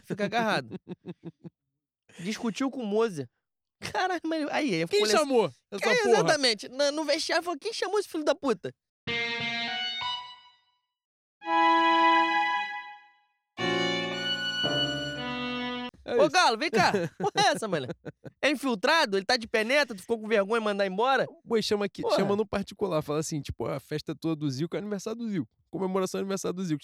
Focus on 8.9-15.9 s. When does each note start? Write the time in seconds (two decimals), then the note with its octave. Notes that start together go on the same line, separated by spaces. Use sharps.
9.08 A#3
9.41 A#3
9.68 F#5
10.02 B5
11.46 E4 G#5 B5
13.58 A#2 F3 C#4 F#4 D5
14.14 F#6
14.63 C#2 D3 D5
15.17 B3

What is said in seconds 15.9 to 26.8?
É Ô, Galo, vem cá. Porra, é essa, mano? É infiltrado? Ele tá de penetra? Tu ficou com vergonha de mandar embora? Boi, chama aqui, Porra. chama no particular. Fala assim, tipo, a festa toda do Zico é aniversário do Zico. Comemoração do aniversário do Zico.